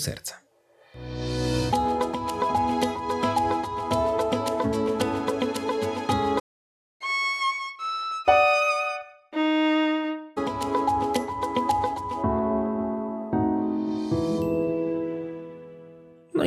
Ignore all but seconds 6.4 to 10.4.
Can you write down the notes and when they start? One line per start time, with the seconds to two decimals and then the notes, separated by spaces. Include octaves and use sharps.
7.04 C#6
7.80 E6
8.28 D5 F#5 D#6
9.34 D#4